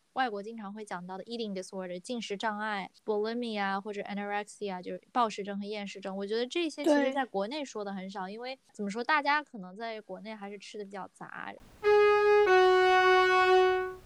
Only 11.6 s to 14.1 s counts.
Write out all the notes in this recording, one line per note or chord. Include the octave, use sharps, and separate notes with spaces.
G#4
F#4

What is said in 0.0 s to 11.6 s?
外国经常会讲到的 eating disorder 进食障碍 bulimia 或者 anorexia 就是暴食症和厌食症，我觉得这些其实在国内说的很少，因为怎么说，大家可能在国内还是吃的比较杂。